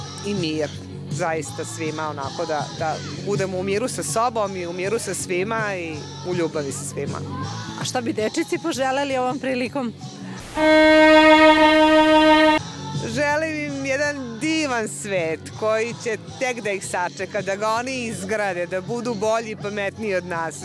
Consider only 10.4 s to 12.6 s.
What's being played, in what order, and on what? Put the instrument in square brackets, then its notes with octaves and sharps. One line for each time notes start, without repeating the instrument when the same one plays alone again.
[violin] D#4
D#4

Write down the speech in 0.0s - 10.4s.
i mir zaista svima onako da, da budemo u miru sa sobom i u miru sa svima i u ljubavi sa svima. A šta bi dečici poželeli ovom prilikom?